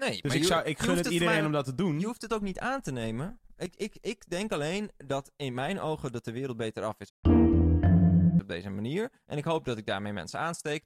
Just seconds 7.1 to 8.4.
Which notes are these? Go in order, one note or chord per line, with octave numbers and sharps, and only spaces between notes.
E2 A#3 D4 E4
E2
F#2 E3 F3